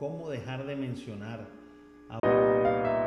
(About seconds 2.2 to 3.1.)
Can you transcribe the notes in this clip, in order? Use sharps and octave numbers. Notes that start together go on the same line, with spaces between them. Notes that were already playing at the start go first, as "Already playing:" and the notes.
C2 A#2 G3 B3 D#4 D#5
F5
E5